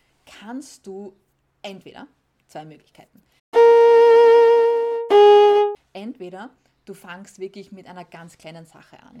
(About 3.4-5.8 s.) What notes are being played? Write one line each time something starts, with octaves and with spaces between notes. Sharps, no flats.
A#4
G#4